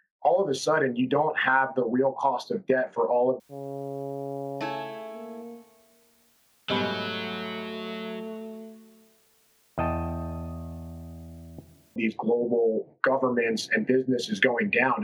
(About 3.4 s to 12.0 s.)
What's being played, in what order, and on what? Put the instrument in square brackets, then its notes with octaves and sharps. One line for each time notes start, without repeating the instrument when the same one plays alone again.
[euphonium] C#3
[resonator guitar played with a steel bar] A3 E4 G#5
[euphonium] A#3
[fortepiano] G#2 B2 G3 [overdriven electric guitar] F#3 [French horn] A3
[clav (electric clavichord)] E2 D#5 G5 A5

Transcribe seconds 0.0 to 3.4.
all of a sudden you don't have the real cost of debt for all of